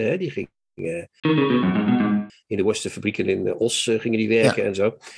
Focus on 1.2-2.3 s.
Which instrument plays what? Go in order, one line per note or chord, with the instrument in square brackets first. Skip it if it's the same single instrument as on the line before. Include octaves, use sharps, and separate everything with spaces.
[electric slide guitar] D#3
C#3
B2
F#2
G#2
B2
G#2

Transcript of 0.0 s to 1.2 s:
Hè? Die gingen uh,